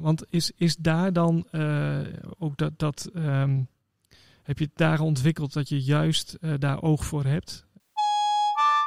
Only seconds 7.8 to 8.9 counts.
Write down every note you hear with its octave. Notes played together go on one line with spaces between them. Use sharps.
G#5
A5 D6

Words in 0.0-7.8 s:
Want is, is daar dan uh, ook dat. dat um, heb je het daar ontwikkeld dat je juist uh, daar oog voor hebt?